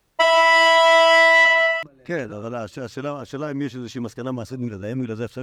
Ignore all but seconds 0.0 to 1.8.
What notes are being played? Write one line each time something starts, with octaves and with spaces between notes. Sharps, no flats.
E5 B5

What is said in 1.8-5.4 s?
כן, אבל הש- השאלה אם יש איזושהי מסקנה מעשית בגלל זה, האם בגלל זה עכשיו